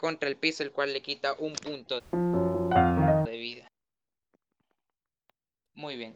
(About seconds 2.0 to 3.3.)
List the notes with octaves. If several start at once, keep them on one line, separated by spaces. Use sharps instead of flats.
F3
F#2
F3
F#5
F2 F5
D#3 F5
D#5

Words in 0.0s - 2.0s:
contra el piso, el cual le quita un punto